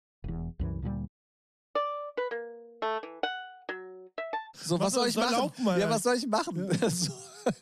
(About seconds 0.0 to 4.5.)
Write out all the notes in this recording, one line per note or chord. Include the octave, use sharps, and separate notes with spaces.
E1 E2
C2 F#2 E3
D2 A#2 E3 G3
D5
B4
A#3
A3
E3
F#5
F#3
E5
A5